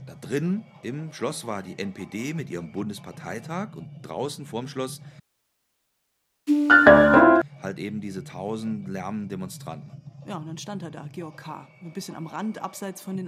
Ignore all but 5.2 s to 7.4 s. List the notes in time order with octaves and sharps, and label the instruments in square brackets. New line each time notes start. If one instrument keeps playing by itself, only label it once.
[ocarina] D4
[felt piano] F6 F#6 A6
D2 D5 G#6
C4 E4 F4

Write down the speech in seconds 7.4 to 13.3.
halt eben diese tausend lärmenden Demonstranten. Ja, und dann stand er da, Georg K., ein bisschen am Rand, abseits von den